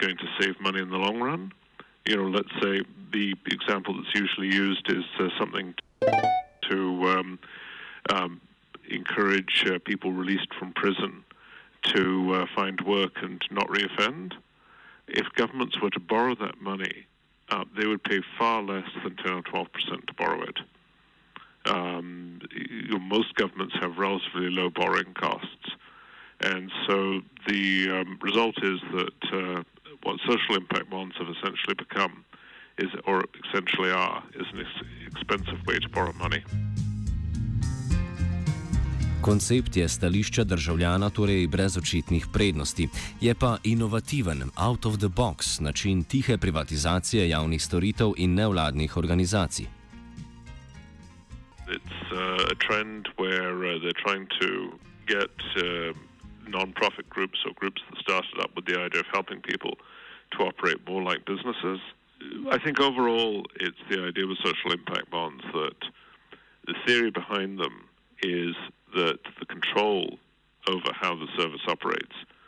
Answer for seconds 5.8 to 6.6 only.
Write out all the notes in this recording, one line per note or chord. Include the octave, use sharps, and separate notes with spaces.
C5
E5
G5
D5
F#5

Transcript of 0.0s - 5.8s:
going to save money in the long run, you know, let's say the example that's usually used is uh, something